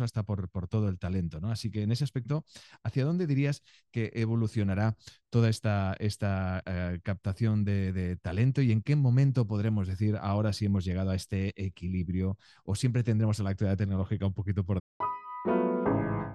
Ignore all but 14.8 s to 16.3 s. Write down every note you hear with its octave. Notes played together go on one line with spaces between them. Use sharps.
B5 D#6
F#3 G3 A3 B3 F4
A1 G#2 C#3 E3